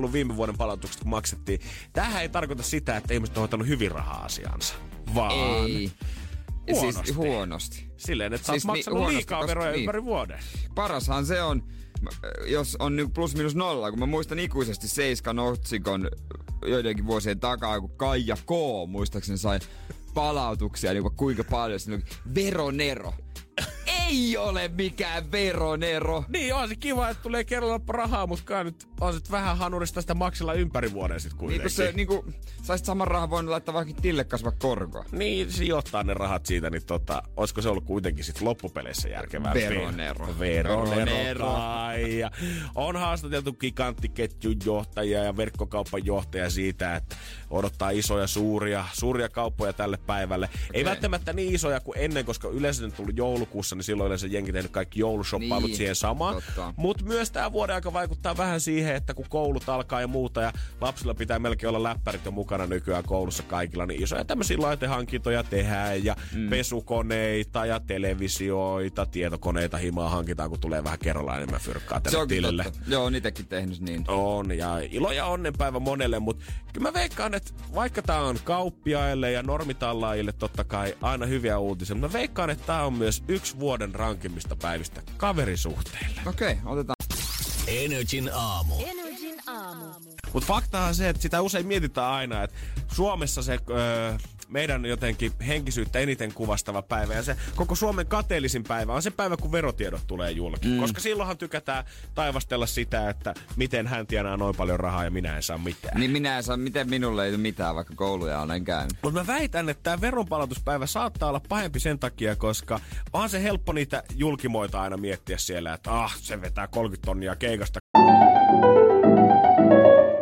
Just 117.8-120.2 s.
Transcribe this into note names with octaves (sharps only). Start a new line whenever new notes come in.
A2 F#3 A5
G5
F#5
G5
A2 F#3 G5
B4
A4
G4
A2 E3 G3 E5
F#5
G5
F#5
A2 E3 G3 E5
C#5
C#5
D5